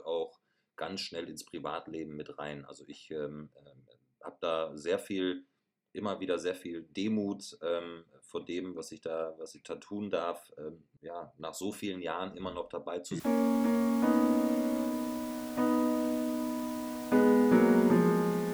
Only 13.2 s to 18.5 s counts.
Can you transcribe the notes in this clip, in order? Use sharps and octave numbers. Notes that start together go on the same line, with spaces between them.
A#3 C#4
A#3 C#4
B3 D#4
B3 D#4
G#3 B3
F#3 A#3
F3 G#3